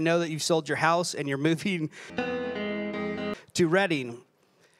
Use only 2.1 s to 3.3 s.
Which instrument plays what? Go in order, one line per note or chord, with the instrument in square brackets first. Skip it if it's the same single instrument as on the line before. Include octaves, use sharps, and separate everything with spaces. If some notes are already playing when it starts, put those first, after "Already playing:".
Already playing: [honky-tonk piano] F2 E3 A3
[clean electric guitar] B3 [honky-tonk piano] C4
[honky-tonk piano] A3
[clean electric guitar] G#3
[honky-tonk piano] E3
[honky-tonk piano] F2 [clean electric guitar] G#3
[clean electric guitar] G#3 [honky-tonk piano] C4